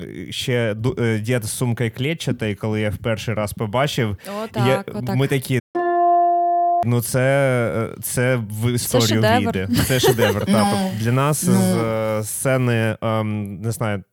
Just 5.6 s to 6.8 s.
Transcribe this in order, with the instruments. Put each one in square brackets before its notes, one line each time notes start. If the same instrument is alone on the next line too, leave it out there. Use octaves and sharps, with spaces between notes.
[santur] F4 F5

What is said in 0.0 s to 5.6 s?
ще е, дід з сумкою клетчатою, коли я в перший раз побачив, О, так, я, отак. ми такі,